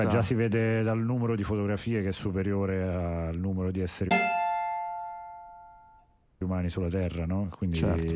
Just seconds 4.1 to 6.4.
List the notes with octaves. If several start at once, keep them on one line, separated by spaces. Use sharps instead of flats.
F5 A5